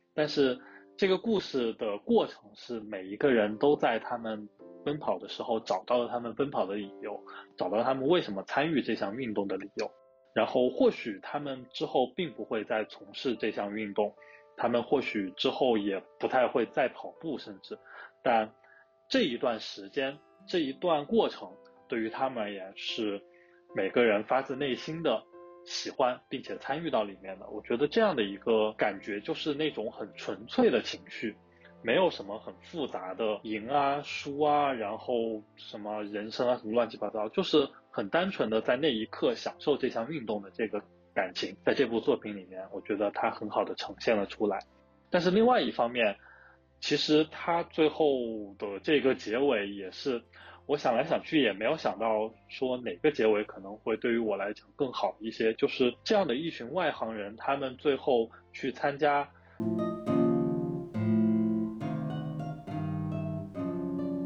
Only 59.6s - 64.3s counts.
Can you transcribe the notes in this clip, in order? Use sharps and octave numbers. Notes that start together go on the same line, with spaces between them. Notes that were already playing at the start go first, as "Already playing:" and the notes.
Already playing: A2 F3
D#5
D#2 C#3 F3 D#5
A2 F3
D2 C3 D#3 F5
F#5
F5
G2 D#3 F5
E5
F#2 C#3 F3 D#5
D5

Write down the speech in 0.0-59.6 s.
但是这个故事的过程是每一个人都在他们奔跑的时候找到了他们奔跑的理由，找到他们为什么参与这项运动的理由。然后或许他们之后并不会再从事这项运动，他们或许之后也不太会再跑步，甚至，但这一段时间这一段过程对于他们而言是每个人发自内心的喜欢并且参与到里面的。我觉得这样的一个感觉就是那种很纯粹的情绪。没有什么很复杂的赢啊输啊，然后什么人生啊什么乱七八糟，就是很单纯的在那一刻享受这项运动的这个感情，在这部作品里面，我觉得它很好的呈现了出来。但是另外一方面，其实它最后的这个结尾也是，我想来想去也没有想到说哪个结尾可能会对于我来讲更好一些，就是这样的一群外行人，他们最后去参加。